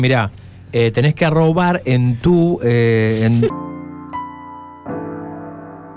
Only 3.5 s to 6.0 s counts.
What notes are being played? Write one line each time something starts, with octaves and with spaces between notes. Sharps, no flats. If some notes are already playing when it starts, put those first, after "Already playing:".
Already playing: F2 D3 F3 C6
B5
A1 G2 E3 A3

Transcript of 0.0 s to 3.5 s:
mirá, eh, tenés que arrobar en tu eh, en,